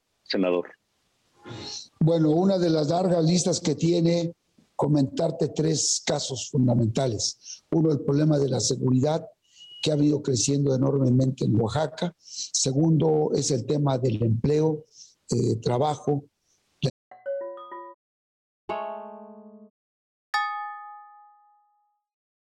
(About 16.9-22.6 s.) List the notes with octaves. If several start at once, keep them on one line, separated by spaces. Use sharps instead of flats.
F#5
C#5
F4
D#6
F4
G#3 A3 C#5
G#5 D#6 A6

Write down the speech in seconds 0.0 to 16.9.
senador? Bueno, una de las largas listas que tiene comentarte tres casos fundamentales. Uno, el problema de la seguridad, que ha venido creciendo enormemente en Oaxaca. Segundo, es el tema del empleo, eh, trabajo. La